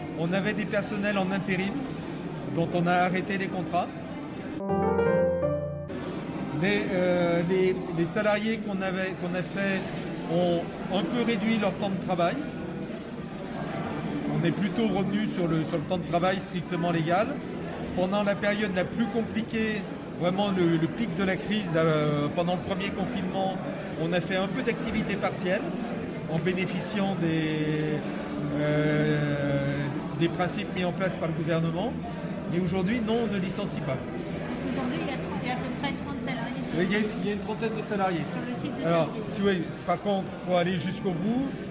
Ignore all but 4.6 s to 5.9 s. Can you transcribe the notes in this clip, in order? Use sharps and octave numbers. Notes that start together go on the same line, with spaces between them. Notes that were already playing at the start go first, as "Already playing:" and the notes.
Already playing: G3
F2 G4
A4
A#4
A#4
F2 C5
D3 D5